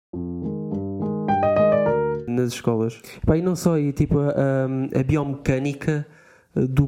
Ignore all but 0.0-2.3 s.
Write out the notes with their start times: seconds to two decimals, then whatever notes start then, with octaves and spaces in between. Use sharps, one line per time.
0.13 F2
0.42 D#3 G#3
0.71 G2
0.99 D#3 G#3
1.28 G2 G5
1.43 D#5
1.56 D#3 G#3 D#5
1.72 D5
1.86 D2 A#4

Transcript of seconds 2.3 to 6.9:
nas escolas. Pá, e não só, e tipo a, a, a biomecânica do